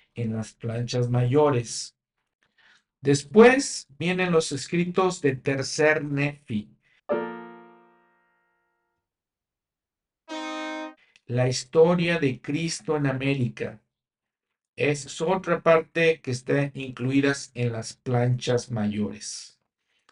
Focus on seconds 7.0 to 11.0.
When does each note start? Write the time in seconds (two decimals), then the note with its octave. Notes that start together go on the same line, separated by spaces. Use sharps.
7.09 F3 A#3 A4 D5
10.30 C4 D#4